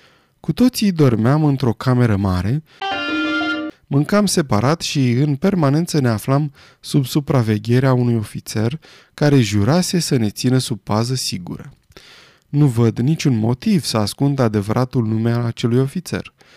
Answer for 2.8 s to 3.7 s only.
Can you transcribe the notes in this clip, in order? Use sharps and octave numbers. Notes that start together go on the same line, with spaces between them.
G4
D4 F4
D#4
D5
F5
D5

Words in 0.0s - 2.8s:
Cu toții dormeam într-o cameră mare,